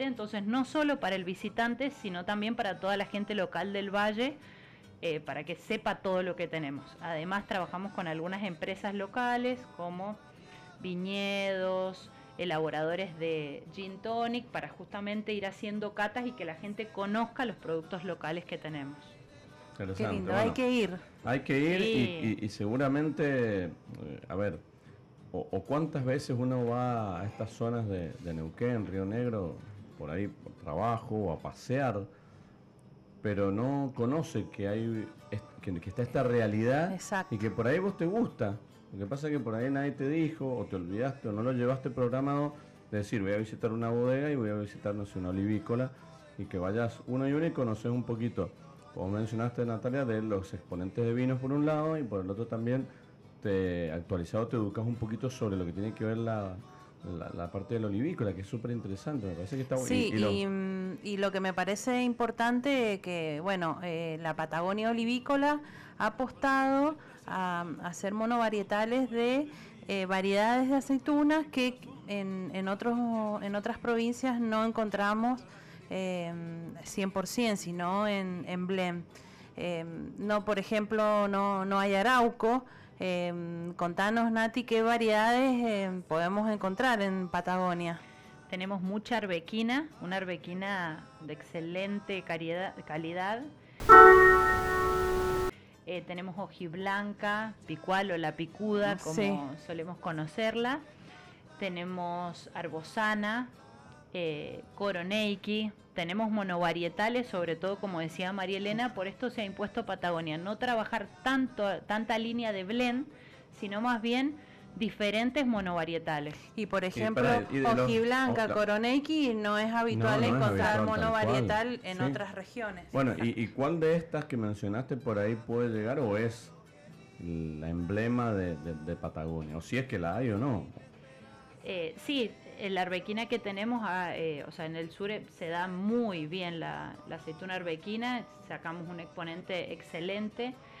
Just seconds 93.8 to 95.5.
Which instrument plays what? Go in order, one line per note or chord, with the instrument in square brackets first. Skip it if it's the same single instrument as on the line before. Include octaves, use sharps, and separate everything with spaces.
[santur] F#4 A4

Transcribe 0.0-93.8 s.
Entonces, no solo para el visitante, sino también para toda la gente local del valle eh, para que sepa todo lo que tenemos. Además trabajamos con algunas empresas locales como viñedos, elaboradores de gin tonic para justamente ir haciendo catas y que la gente conozca los productos locales que tenemos. Qué lindo, hay que ir. Hay que ir y, seguramente, eh, a ver, o, cuántas veces uno va a estas zonas de, de Neuquén, Río Negro, por ahí por trabajo o a pasear pero no conoce que hay que, está esta realidad y que por ahí vos te gusta. Lo que pasa es que por ahí nadie te dijo, o te olvidaste, o no lo llevaste programado, de decir, voy a visitar una bodega y voy a visitar, no sé, una olivícola, y que vayas uno y uno y conoces un poquito, como mencionaste Natalia, de los exponentes de vinos por un lado, y por el otro también te actualizado te educas un poquito sobre lo que tiene que ver la, la, parte del olivícola, que es súper interesante, me parece que está Sí, y, lo... que me parece importante que, bueno, eh, la Patagonia olivícola ha apostado a, hacer monovarietales de eh, variedades de aceitunas que en, en, otros, en otras provincias no encontramos eh, 100%, sino en, en blend. Eh, no, por ejemplo, no, no hay arauco, eh, contanos, Nati, qué variedades em, podemos encontrar en Patagonia. Tenemos mucha arbequina, una arbequina de excelente calidad.